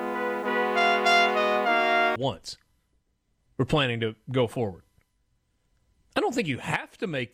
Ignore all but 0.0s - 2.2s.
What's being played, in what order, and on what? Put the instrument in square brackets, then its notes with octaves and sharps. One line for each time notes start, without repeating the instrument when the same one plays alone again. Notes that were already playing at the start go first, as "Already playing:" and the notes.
Already playing: [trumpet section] G#3 B3 F4
B4
G#3 B3 F#4 B4
F5
F5
D#5
A#3 D#4 F#4 F5